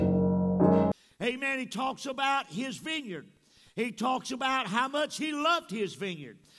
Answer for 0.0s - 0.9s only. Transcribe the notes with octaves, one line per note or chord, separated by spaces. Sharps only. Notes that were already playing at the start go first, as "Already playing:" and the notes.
Already playing: F#1 F#2 D#3
F#2 D#3 G#3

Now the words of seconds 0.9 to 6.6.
Amen. He talks about his vineyard. He talks about how much he loved his vineyard.